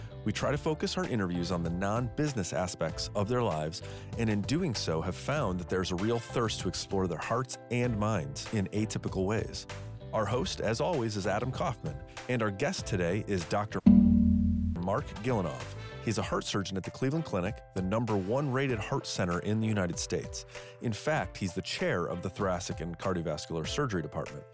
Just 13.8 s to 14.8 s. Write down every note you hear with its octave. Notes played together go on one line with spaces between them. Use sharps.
F1 E2 G3 A#3